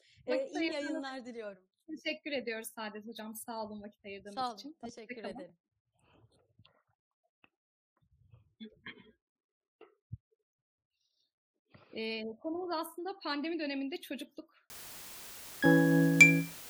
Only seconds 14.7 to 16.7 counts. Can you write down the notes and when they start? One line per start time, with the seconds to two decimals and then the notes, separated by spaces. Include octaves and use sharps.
15.63 E3 C#4 G#6
16.21 D7